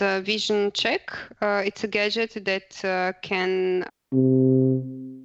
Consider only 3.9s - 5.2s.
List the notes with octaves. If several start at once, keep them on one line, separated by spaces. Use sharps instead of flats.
C3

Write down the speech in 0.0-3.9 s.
a vision check. Uh, it's a gadget that uh, can,